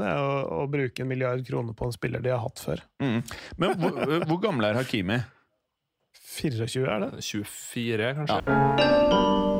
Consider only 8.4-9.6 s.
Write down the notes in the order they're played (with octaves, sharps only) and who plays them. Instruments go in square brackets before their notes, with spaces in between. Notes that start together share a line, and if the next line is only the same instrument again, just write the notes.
[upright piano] C#3 A3 G#5 [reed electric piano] F6
[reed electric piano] B3 C4 F4 [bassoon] D4 [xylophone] D5 A5 G6 [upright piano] F7
[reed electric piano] F#3 G3 B3 [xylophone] A#4 B5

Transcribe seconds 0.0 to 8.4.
det er å, å bruke en milliard kroner på en spiller de har hatt før. Mm. Men hvor, hvor gammel er Hakimi? 24 er det? 24, kanskje?